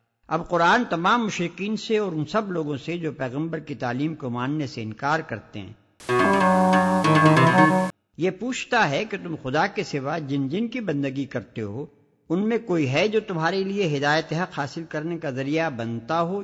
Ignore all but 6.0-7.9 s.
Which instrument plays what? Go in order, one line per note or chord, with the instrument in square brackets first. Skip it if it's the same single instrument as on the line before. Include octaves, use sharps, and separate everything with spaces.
[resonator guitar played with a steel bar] B2 [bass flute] F#4
[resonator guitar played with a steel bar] F#2
[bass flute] G3
[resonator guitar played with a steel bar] F#2
[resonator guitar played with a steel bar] G2 [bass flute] F#3
[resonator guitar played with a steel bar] G2
[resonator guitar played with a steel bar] A2 [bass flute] D#3
[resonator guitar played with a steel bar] G2
[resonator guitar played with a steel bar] A2 [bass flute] D#3
[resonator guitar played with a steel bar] C3 [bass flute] E3
[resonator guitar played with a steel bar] B2
[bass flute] F#3
[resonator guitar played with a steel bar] D#3
[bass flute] F#3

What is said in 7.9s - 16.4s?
یہ پوچھتا ہے کہ تم خدا کے سوا جن جن کی بندگی کرتے ہو، ان میں کوئی ہے جو تمہارے لیے ہدایت حق حاصل کرنے کا ذریعہ بنتا ہو